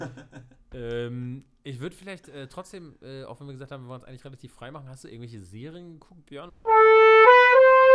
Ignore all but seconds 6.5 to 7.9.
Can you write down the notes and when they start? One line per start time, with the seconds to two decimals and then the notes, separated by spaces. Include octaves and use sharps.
6.68 A4
7.25 B4
7.54 C5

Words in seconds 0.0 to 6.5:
ähm, ich würde vielleicht äh, trotzdem, äh, auch wenn wir gesagt haben, wir wollen uns eigentlich relativ frei machen, hast du irgendwelche Serien geguckt, Björn?